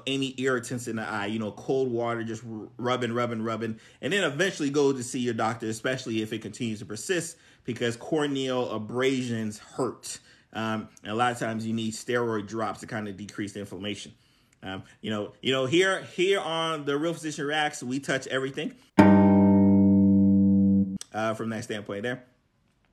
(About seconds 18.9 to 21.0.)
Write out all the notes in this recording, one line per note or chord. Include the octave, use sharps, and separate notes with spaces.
G2 D#4